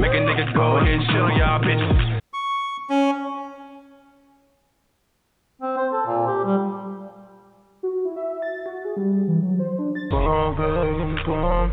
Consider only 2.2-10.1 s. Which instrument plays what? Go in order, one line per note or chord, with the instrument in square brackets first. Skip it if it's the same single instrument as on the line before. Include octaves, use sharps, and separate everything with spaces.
[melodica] C#6
C#4
[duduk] C4
C5
A4
A#2
G4
G3
[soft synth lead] F#4
E4
E5
A6
F#4
G#4
G3
E3
F#3
C5
D4
A6